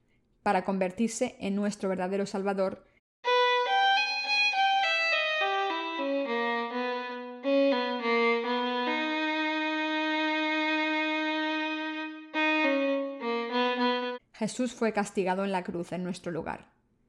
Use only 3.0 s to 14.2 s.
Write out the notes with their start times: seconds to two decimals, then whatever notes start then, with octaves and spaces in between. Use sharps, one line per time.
3.25 B4
3.68 G5
3.97 G#5
4.26 G#5
4.54 G5
4.83 E5
5.12 D#5
5.41 G4
5.70 E4
5.98 C#4
6.27 A#3
6.72 B3
7.44 C#4
7.72 B3
8.01 A#3
8.45 B3
8.87 D#4
12.34 D#4
12.64 C#4
13.21 A#3
13.51 B3
13.79 B3